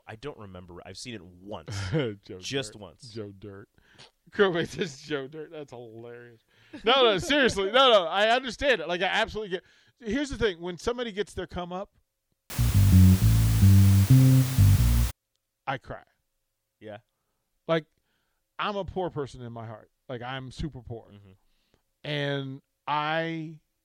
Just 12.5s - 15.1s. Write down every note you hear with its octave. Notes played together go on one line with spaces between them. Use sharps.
A#1
G1
F#2
A1
G2
C3
G1
A#1